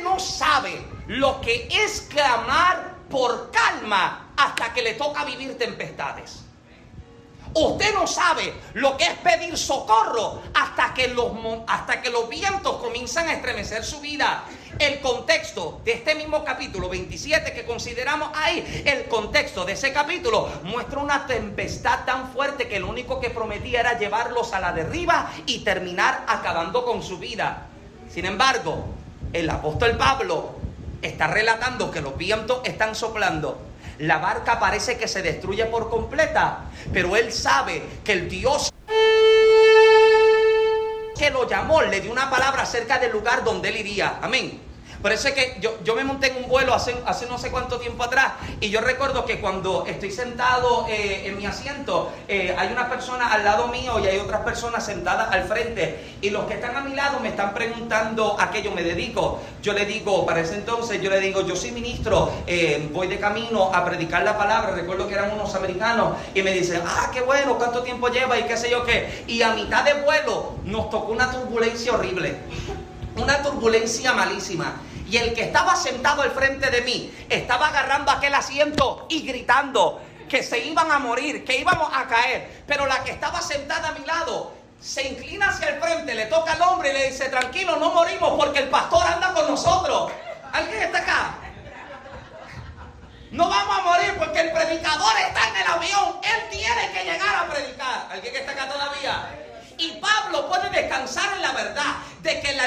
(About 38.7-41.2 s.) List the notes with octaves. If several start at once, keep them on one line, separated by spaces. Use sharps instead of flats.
A4